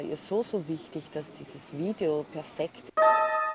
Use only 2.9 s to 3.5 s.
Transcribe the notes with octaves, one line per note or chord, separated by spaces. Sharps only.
D#5 A5 E6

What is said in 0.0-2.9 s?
ihr so, so wichtig, dass dieses Video perfekt